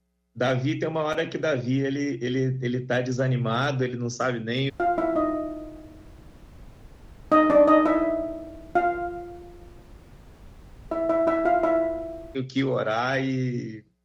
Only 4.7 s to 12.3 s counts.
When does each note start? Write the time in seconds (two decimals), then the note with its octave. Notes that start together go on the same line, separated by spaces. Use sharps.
4.80 F4 F5
4.98 E4 E5
5.15 D#4 D#5
7.32 D#4 D#5
7.50 D4 D5
7.68 D#4 D#5
7.85 E4 E5
8.75 F4 F5
10.91 E4 E5
11.09 E4 E5
11.27 E4 E5
11.45 F4 F5
11.63 E4 E5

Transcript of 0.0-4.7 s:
Davi tem uma hora que Davi ele ele ele tá desanimado, ele não sabe nem